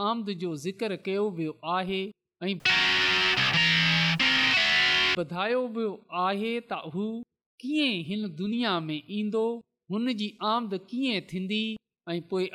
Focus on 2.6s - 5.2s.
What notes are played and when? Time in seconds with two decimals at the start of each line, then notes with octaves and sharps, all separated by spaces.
2.66 F#4 A#4
3.37 C2
3.54 E3 A#5
4.21 C4 A#4
4.53 F#4 E5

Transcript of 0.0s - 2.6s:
आमद जो ज़िकर कयो वियो आहे ऐं